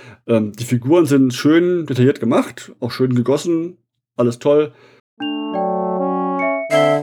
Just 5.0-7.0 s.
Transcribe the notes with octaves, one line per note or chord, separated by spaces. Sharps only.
A3 D4 F7
F#3 D5 G5
C#4
E5 C#7
D3 C4 E5 C7 G7